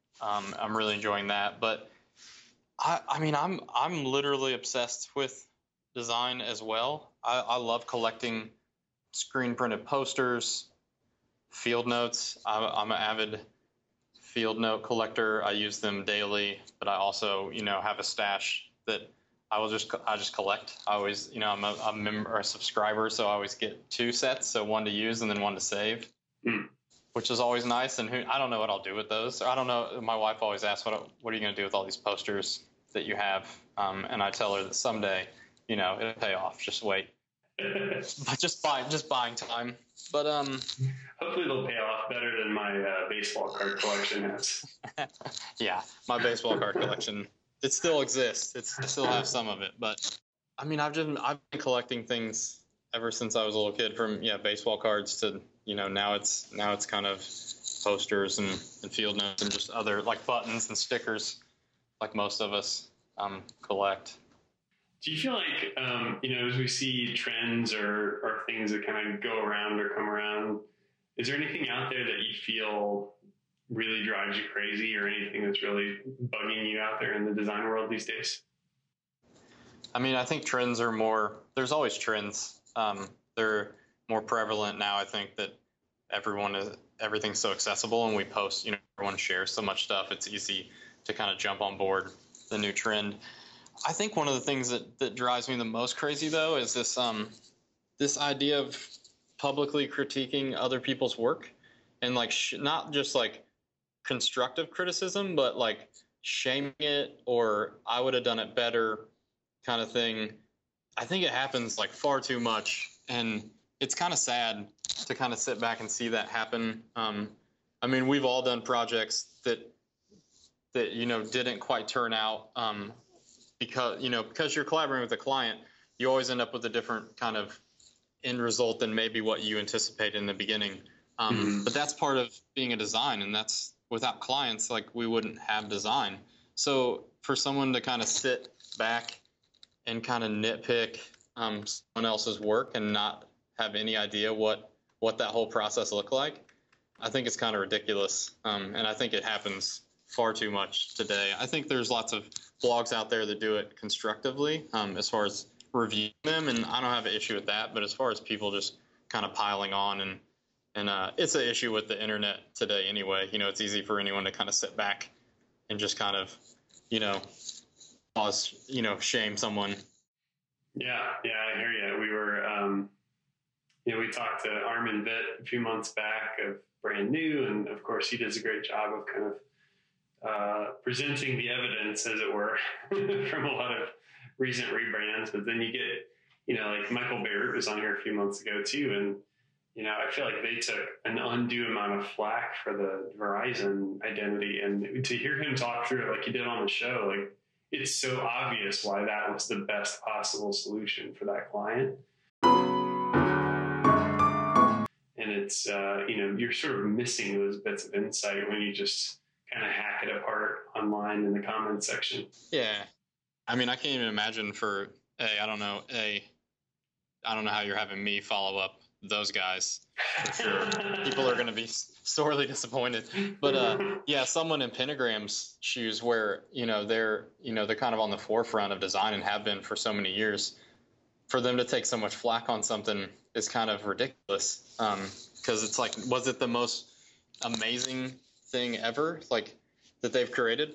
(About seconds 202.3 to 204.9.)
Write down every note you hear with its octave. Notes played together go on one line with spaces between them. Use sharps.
C#3 F#3 B3 B5
E2 D3 F#3
F#2 D3 G#3 C#6
D6
A2 E3 G#3 B3 C#6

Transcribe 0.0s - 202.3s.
Um, I'm really enjoying that. But I, I mean, I'm I'm literally obsessed with design as well. I, I love collecting screen printed posters, field notes. I'm, I'm an avid field note collector. I use them daily, but I also, you know, have a stash that I will just I just collect. I always, you know, I'm a, a member a subscriber, so I always get two sets, so one to use and then one to save, Mm. which is always nice. And who I don't know what I'll do with those. I don't know. My wife always asks, "What what are you going to do with all these posters that you have?" Um, and I tell her that someday, you know, it'll pay off. Just wait. But just buy, just buying time. But um, Hopefully, they'll pay off better than my uh, baseball card collection has. yeah, my baseball card collection it still exists. It's I still have some of it, but I mean, I've just I've been collecting things ever since I was a little kid. From yeah, baseball cards to you know now it's now it's kind of posters and, and field notes and just other like buttons and stickers, like most of us um, collect. Do you feel like, um, you know, as we see trends or, or things that kind of go around or come around, is there anything out there that you feel really drives you crazy or anything that's really bugging you out there in the design world these days? I mean, I think trends are more. There's always trends. Um, they're more prevalent now. I think that everyone is everything's so accessible, and we post. You know, everyone shares so much stuff. It's easy to kind of jump on board the new trend. I think one of the things that, that drives me the most crazy though is this um this idea of publicly critiquing other people's work and like sh- not just like constructive criticism but like shaming it or I would have done it better kind of thing. I think it happens like far too much and it's kind of sad to kind of sit back and see that happen. Um, I mean, we've all done projects that that you know didn't quite turn out um, because you know because you're collaborating with a client, you always end up with a different kind of end result than maybe what you anticipated in the beginning. Um, Mhm. But that's part of being a design, and that's without clients, like we wouldn't have design. So for someone to kind of sit back and kind of nitpick um, someone else's work and not have any idea what what that whole process looked like, I think it's kind of ridiculous, um, and I think it happens far too much today. I think there's lots of blogs out there that do it constructively um, as far as reviewing them, and I don't have an issue with that. But as far as people just kind of piling on and and uh, it's an issue with the internet today anyway. You know, it's easy for anyone to kind of sit back and just kind of, you know, cause you know shame someone. Yeah, yeah, I hear you. We were, um, you know, we talked to Armin Vit a few months back of brand new, and of course, he does a great job of kind of uh, presenting the evidence, as it were, from a lot of recent rebrands. But then you get, you know, like Michael Bierut was on here a few months ago too, and you know, I feel like they took an undue amount of flack for the Verizon identity, and to hear him talk through it like he did on the show, like it's so obvious why that was the best possible solution for that client.